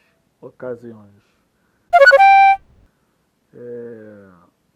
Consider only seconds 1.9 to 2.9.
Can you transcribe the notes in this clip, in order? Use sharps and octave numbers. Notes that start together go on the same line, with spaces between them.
F5
C#5
F#6
C#5
G5